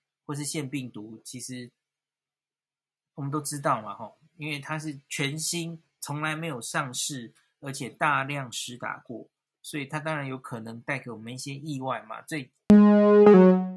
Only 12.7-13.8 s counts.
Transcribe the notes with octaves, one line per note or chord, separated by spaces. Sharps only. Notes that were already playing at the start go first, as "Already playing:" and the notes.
Already playing: G#3
G#3
F#3